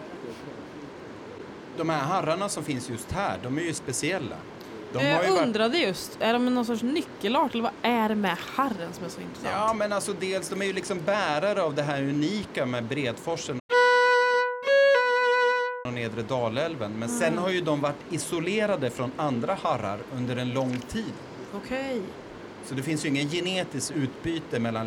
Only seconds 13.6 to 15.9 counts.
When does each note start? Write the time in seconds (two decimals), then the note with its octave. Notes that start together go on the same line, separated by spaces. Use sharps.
13.72 B4
14.65 C#5
14.95 B4